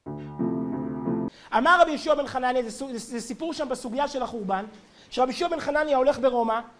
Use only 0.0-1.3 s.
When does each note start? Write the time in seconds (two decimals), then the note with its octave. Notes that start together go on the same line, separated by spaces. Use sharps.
0.06 D2
0.39 C3 F3 A3 E4
0.72 D2
1.05 C3 F3 A3 E4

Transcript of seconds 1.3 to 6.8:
אמר רבי יהושע בן חנניה, זה, זה סיפור שם בסוגיה של החורבן, שרבי יהושע בן חנניה הולך ברומא,